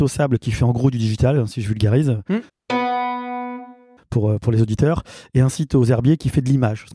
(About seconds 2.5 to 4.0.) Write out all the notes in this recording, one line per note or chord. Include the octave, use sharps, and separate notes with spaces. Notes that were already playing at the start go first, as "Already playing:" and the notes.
B3